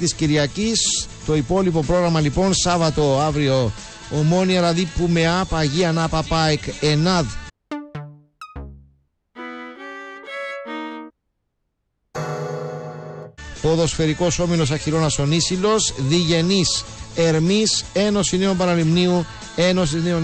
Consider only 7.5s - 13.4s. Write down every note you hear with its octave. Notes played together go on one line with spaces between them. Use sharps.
D4
D3
D#6
C#2
B3 E4
C#4 G4
C#5 E5
A#3 D#4
D#2 G#2 B2 D3